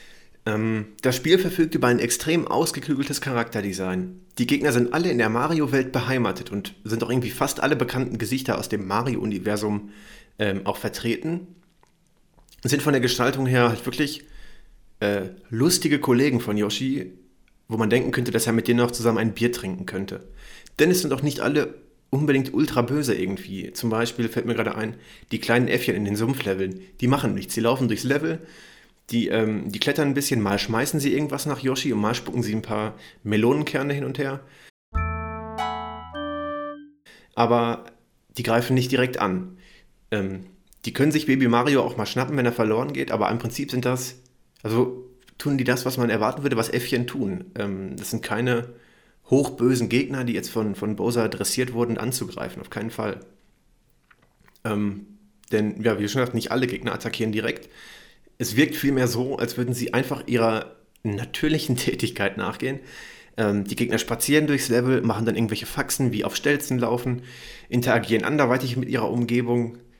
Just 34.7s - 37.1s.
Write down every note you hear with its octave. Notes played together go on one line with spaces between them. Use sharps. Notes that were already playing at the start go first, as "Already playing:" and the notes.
E2 A3 E6 A6 D7
F#5 G#5 B5 E6 B6 F#7
D4 D5 G6 G7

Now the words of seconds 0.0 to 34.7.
Ähm, das Spiel verfügt über ein extrem ausgeklügeltes Charakterdesign. Die Gegner sind alle in der Mario-Welt beheimatet und sind auch irgendwie fast alle bekannten Gesichter aus dem Mario-Universum ähm, auch vertreten. Sind von der Gestaltung her halt wirklich äh, lustige Kollegen von Yoshi, wo man denken könnte, dass er mit denen auch zusammen ein Bier trinken könnte. Denn es sind auch nicht alle unbedingt ultra böse irgendwie. Zum Beispiel fällt mir gerade ein, die kleinen Äffchen in den Sumpfleveln, die machen nichts. Sie laufen durchs Level, die, ähm, die klettern ein bisschen, mal schmeißen sie irgendwas nach Yoshi und mal spucken sie ein paar Melonenkerne hin und her,